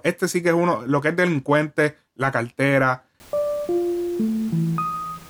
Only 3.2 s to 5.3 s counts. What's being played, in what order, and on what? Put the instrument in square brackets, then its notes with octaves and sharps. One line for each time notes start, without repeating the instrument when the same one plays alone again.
[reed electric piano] D5
F4
A3
E3
D#6